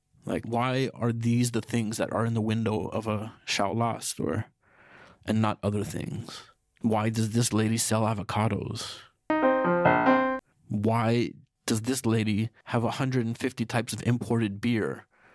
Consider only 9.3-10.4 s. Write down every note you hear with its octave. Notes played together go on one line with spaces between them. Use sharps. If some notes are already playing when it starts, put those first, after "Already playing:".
Already playing: D#4
C4
F3
A#1
C4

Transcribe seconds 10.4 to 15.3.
Why does this lady have 150 types of imported beer